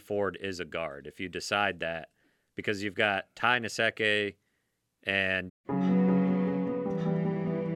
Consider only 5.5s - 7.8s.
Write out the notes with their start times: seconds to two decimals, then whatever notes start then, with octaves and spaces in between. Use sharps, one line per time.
5.69 C#3 F#3
5.88 B3
6.08 C#3
6.27 B3
6.47 C#3
6.66 B3
6.86 E3 G3
7.05 G3
7.25 G3
7.44 B3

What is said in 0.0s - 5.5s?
Ford is a guard, if you decide that. Because you've got Ty Nsekhe and